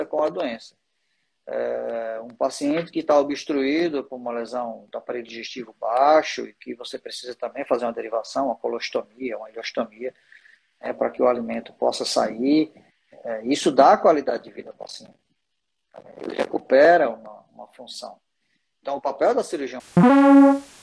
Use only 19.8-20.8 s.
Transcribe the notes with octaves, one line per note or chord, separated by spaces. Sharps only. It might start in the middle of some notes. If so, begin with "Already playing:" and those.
F3
B3
C#4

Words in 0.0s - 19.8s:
com a doença. É, um paciente que está obstruído por uma lesão do aparelho digestivo baixo e que você precisa também fazer uma derivação, uma colostomia, uma ileostomia, né, para que o alimento possa sair. É, isso dá qualidade de vida ao paciente. Ele recupera uma, uma função. Então, o papel da cirurgia